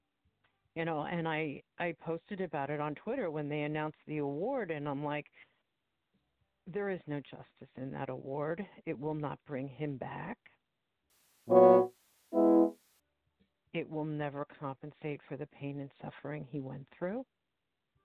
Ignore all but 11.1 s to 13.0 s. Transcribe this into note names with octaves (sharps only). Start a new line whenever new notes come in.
A#2 F#3 B3 F#4 C#5
G#3 B3 E4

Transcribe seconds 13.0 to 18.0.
It will never compensate for the pain and suffering he went through.